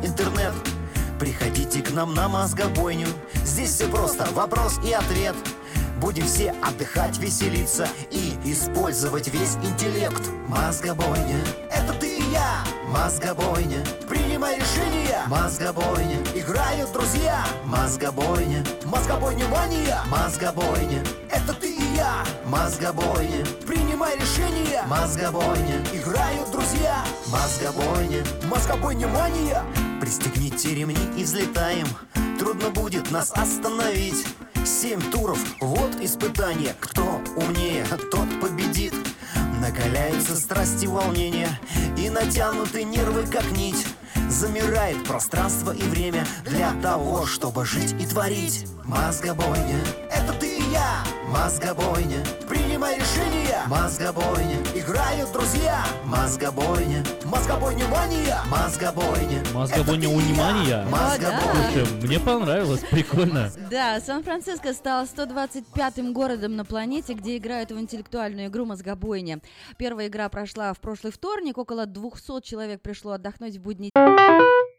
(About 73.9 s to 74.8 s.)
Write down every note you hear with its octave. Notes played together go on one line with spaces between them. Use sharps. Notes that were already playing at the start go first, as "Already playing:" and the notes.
C#4
G4
G4
E4
B4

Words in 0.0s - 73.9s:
интернет Приходите к нам на мозгобойню. Здесь все просто, вопрос и ответ. Будем все отдыхать, веселиться И использовать весь интеллект. Мозгобойня, это ты и я. Мозгобойня, принимай решения Мозгобойня, играют друзья. Мозгобойня, мозгобойня мания. Мозгобойня, это ты и я. Мозгобойня, принимай решения Мозгобойня, играют друзья. Мозгобойня, мозгобойня мания Пристегните ремни и взлетаем. Трудно будет нас остановить. Семь туров, вот испытание. Кто умнее, тот победит. Накаляются страсти волнения И натянуты нервы, как нить. Замирает пространство и время Для того, чтобы жить и творить. Мозгобойня, это ты и я. Мозгобойня, принимай Мозгобойня, играют друзья Мозгобойня, мозгобойня мания Мозгобойня, Мозгобойня унимания? Мозгобойня Слушай, мне понравилось, прикольно. Да, Сан-Франциско стал 125-м городом на планете, где играют в интеллектуальную игру «Мозгобойня». Первая игра прошла в прошлый вторник. Около 200 человек пришло отдохнуть в будний